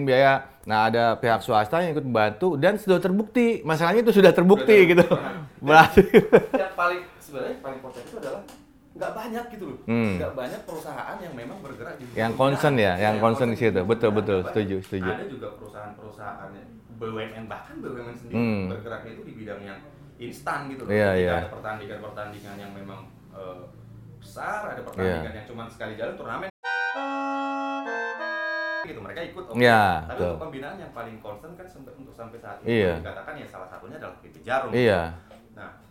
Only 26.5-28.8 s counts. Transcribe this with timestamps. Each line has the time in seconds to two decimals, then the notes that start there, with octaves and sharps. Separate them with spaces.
26.64 B4 G5 A#5
26.95 C#4 E5
27.85 A#3 C5 A5
28.19 E4 D#5